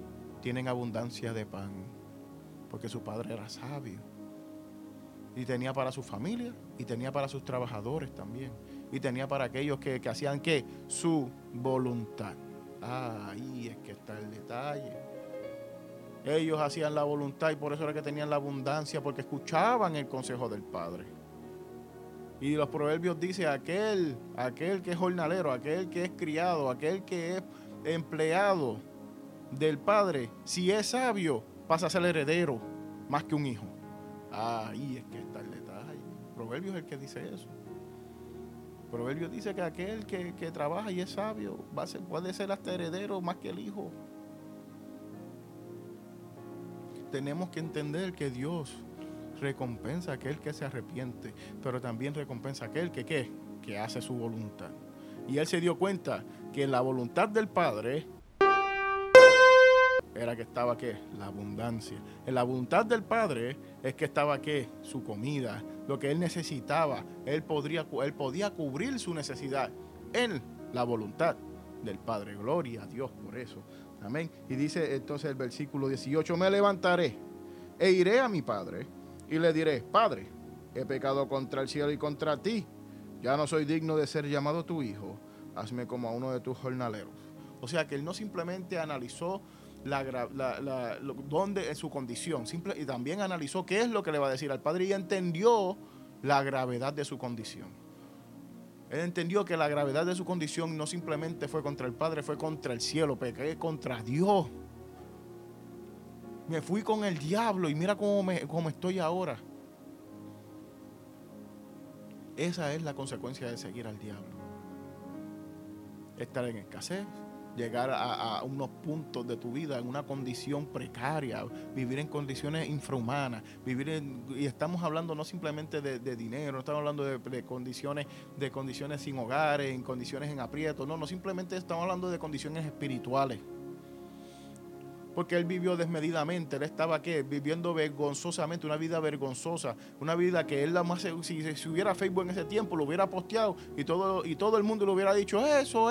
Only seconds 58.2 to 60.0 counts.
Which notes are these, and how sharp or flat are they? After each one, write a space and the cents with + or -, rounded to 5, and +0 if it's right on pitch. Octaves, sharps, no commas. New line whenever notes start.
G4 -5
C5 -30